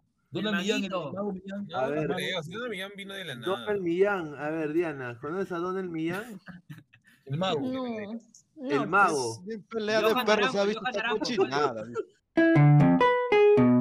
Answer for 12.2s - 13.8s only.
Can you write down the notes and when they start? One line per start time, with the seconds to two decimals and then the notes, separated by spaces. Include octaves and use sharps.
12.37 E4
12.55 D3
12.80 F2
13.01 B4
13.32 G#4
13.57 B2